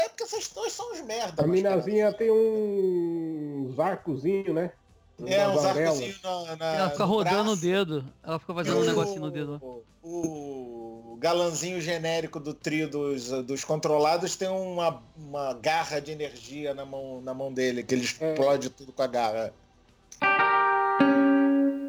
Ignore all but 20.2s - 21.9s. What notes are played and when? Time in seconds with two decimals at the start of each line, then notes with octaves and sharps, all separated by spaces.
20.22 D4 G4
20.39 G4 A#4
21.00 C#4